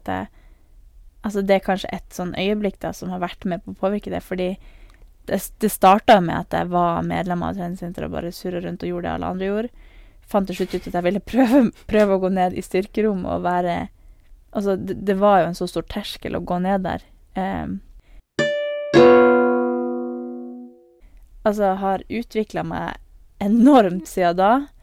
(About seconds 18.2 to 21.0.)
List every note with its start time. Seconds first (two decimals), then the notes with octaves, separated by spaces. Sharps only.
18.39 D5
18.94 B3 F4 C#5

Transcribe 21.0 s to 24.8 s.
altså, har utvikla meg enormt siden da.